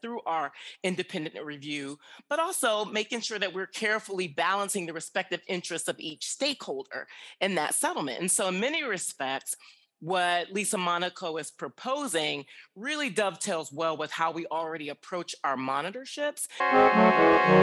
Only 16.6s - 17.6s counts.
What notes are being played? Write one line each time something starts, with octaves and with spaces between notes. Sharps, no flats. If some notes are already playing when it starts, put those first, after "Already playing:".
Already playing: C#4 F#4 C5
G#3 C4
F#3 A3
E3 G#3
D#3 F#3